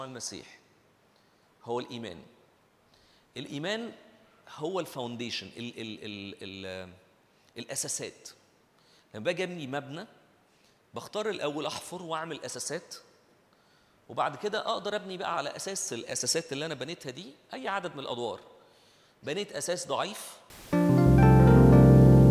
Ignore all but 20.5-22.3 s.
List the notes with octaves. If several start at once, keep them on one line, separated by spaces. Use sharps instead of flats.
F3 D4 D5
C3
F4 F5
C2
G5
C2 A4 A5
F3
A#3 A#4
C3
C2 D4 D5
C2
F3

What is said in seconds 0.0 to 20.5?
المسيح هو الإيمان. الإيمان هو الفاونديشن ال ال ال ال الأساسات. لما باجي أبني مبنى بختار الأول أحفر وأعمل أساسات. وبعد كده أقدر ابني بقى على أساس الاساسات اللي أنا بنيتها دي اي عدد من الادوار. بنيت أساس ضعيف